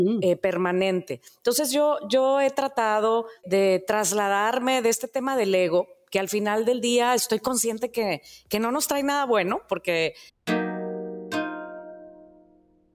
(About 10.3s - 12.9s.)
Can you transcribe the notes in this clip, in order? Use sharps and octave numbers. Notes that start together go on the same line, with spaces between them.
F#3 A#3 B3 D#4 G4
D#4 F4 C5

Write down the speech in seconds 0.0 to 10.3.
eh, permanente. Entonces yo, yo he tratado de trasladarme de este tema del ego que al final del día estoy consciente que, que no nos trae nada bueno, porque